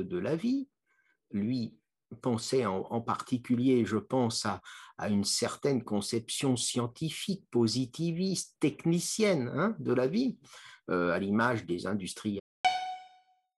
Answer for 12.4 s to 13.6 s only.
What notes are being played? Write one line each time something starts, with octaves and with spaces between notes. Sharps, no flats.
F#5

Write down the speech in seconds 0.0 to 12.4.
de la vie. Lui pensait en, particulier, je pense, à, une certaine conception scientifique, positiviste, technicienne hein, de la vie, à l'image des industries